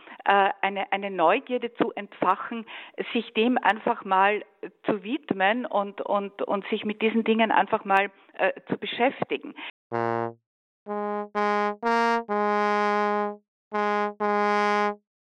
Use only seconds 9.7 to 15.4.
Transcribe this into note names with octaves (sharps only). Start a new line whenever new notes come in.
A#2
G#3
G#3
A#3
G#3
G#3
G#3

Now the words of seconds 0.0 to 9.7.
äh, eine, eine Neugierde zu entfachen, sich dem einfach mal zu widmen und, und, und sich mit diesen Dingen einfach mal äh, zu beschäftigen.